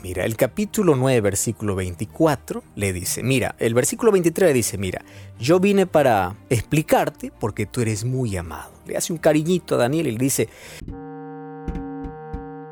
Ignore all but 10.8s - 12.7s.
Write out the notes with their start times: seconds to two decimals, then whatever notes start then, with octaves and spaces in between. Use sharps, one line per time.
10.81 A#3
10.88 D#3 C#4
11.68 A#3
11.75 C#4
12.04 A#3
12.33 C#4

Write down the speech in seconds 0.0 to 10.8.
Mira, el capítulo 9, versículo 24 le dice, mira, el versículo 23 le dice, mira, yo vine para explicarte porque tú eres muy amado. Le hace un cariñito a Daniel y le dice,